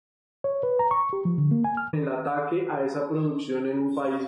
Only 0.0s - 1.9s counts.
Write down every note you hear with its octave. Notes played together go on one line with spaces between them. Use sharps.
C#5
B4
A#5
C#6
G4
F3
D3
A#3
G#5
F6